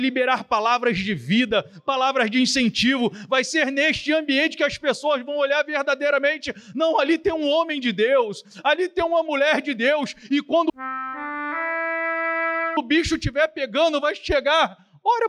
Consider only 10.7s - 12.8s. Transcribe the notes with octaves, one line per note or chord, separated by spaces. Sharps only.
C4
D4
E4